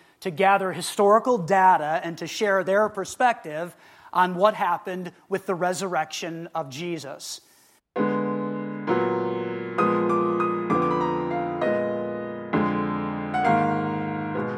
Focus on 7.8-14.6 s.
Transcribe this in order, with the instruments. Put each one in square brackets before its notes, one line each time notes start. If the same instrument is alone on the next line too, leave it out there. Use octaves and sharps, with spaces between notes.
[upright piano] D3 G#3 B3
A#2 F#3 B3
A#2 F3 G#3 B3 D#6
D6
D#6
F2 D3 F3 B3 D6
D6
B5
A#5
F5
A#2 G#3 B3 D#5
F2 D3 G#3
F#5
G#2 D#3 A#3 F5
B2 G#3 B3